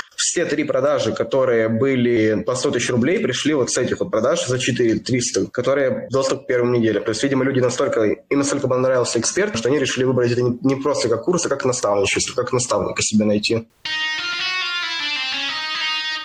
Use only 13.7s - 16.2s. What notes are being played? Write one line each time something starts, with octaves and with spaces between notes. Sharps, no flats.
D#4
F4
F4
F#4
F4
E4
D4
C4
C#4
D#4
E4
D#4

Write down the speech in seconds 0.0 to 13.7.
Все три продажи, которые были по 100 тысяч рублей, пришли вот с этих вот продаж за 4 300, которые доступ к первым неделям. То есть, видимо, люди настолько, им настолько понравился эксперт, что они решили выбрать это не просто как курс, а как наставничество, как наставника себе найти.